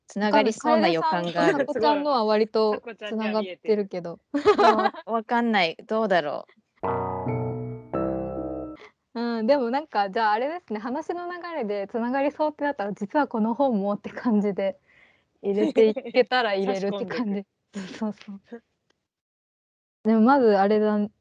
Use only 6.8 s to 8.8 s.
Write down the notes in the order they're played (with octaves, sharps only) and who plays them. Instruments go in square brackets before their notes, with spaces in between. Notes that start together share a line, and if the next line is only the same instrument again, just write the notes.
[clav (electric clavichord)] F#2 B2 [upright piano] A#4 A5 B5
[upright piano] B1 A4 C#7
[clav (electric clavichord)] C2 [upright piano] E3 E6
[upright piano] D#4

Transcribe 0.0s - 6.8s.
つながりそうな予感があるさこ。ちゃんのは割とつながってるけど。わかんない。どうだろ